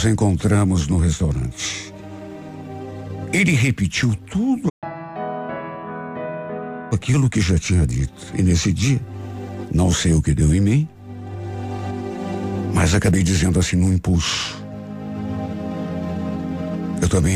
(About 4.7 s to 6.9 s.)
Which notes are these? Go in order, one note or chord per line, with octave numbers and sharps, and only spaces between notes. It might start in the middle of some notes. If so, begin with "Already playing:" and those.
E3 E5 G#5
G#3 B3 D#5 F#5
E3 C#5 E5
G#3 B3
E3 B4 D#5
G#3 B3